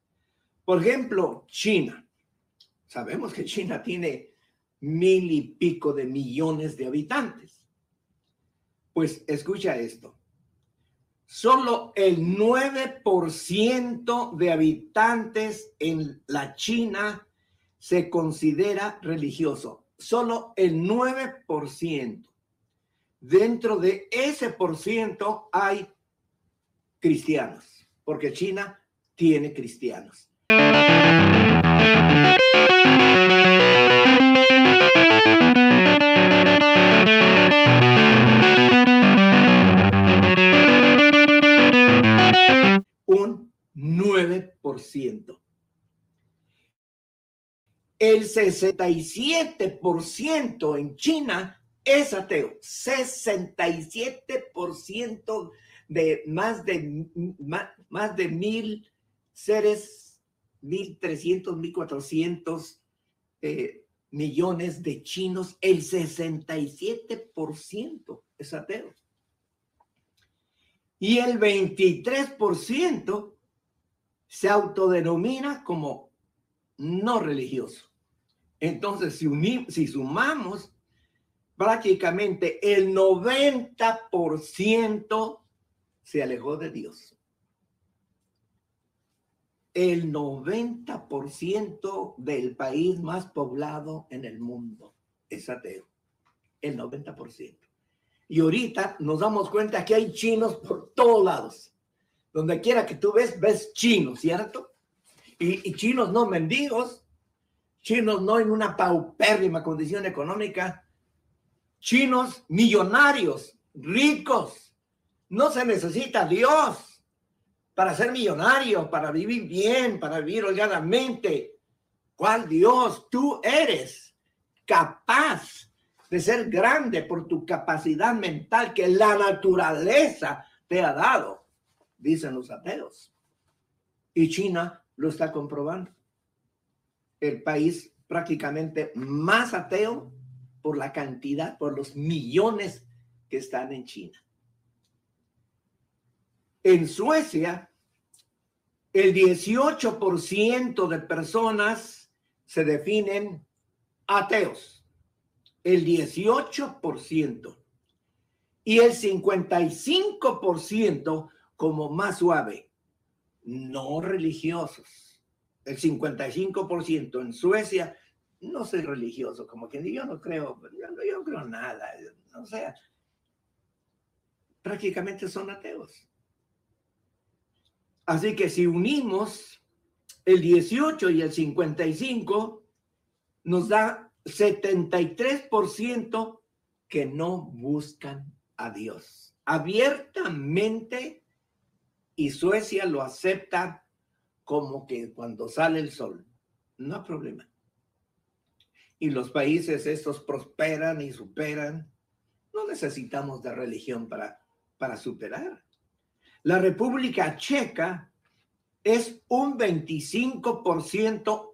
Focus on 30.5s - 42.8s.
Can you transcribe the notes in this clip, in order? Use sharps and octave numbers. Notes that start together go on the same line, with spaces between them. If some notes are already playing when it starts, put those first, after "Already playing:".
Already playing: A3
D4
D4
E3
E3
G2
A3
E2
E2
A3
E2
D3
F#4
C5
F#4
F#4
C4
F#4
F#3
F#4
F#3
B4
F#4
B4
C4
C4
C5
C4
F#4
C5
E4
A4
E4
B3
B3
F#3
D4
D4
F#3
D4
D4
D4
F#3
A3
A3
F#3
D4
D4
B2
F#4
A3
B2
A3
F#4
B3
B3
B3
G3
G3
B3
F#3
G2
G2
G2
F#3
F#3
F#3
D4
B3
D4
D4
D4
D4
D4
B3
B3
A2
A2
F#4
F#4
C4
G3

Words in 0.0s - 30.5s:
Por ejemplo, China. Sabemos que China tiene mil y pico de millones de habitantes. Pues escucha esto. Solo el 9% de habitantes en la China se considera religioso. Solo el 9%. Dentro de ese por ciento hay cristianos, porque China tiene cristianos.